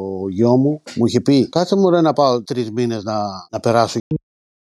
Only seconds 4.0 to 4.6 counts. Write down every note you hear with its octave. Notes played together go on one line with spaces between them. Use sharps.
D#3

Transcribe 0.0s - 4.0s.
γιο μου, μου είχε πει: Κάτσε μου ρε να πάω τρεις μήνες να, να περάσω